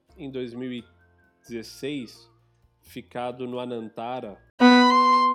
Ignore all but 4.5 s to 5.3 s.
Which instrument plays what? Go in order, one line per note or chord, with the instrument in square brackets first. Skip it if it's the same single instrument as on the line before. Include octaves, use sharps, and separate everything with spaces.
[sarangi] B3 [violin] B5
[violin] C6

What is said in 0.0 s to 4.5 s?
em 2016, ficado no Anantara.